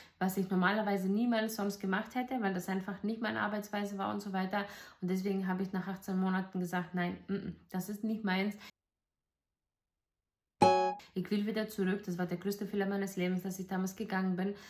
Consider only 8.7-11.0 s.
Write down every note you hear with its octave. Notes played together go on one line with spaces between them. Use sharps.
F#3 G#5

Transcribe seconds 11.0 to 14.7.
Ich will wieder zurück. Das war der größte Fehler meines Lebens, dass ich damals gegangen bin.